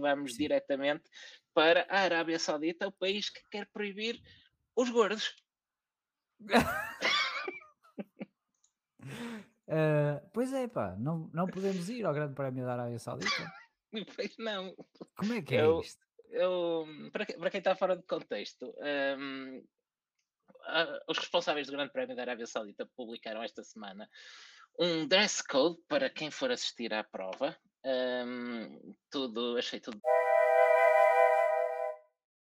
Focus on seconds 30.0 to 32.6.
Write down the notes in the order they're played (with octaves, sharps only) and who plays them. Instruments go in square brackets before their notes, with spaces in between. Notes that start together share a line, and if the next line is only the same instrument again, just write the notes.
[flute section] B4 D#5 E5 G5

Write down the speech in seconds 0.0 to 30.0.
vamos Sim. diretamente para a Arábia Saudita, o país que quer proibir os gordos. Uh, pois é, pá, não, não podemos ir ao Grande Prémio da Arábia Saudita. Pois não. Como é que é eu, isto? Eu, para, para quem está fora de contexto, um, os responsáveis do Grande Prémio da Arábia Saudita publicaram esta semana um dress code para quem for assistir à prova. Um, tudo, achei tudo